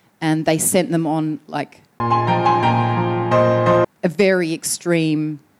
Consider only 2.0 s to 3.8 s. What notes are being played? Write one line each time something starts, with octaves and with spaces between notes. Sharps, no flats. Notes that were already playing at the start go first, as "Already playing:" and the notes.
Already playing: A#2 G#5 C6
G#5 C6
F3 G5 A#5
G#5 C6
A#2 G5 A#5
F3
A#2 C5 D#5
F3 C5 D#5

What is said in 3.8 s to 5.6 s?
a very extreme,